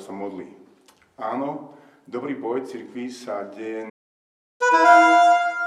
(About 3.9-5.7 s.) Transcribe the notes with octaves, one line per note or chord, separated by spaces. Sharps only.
B4
E4
F5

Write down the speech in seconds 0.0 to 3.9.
sa modlí. Áno, dobrý boj církvy sa deje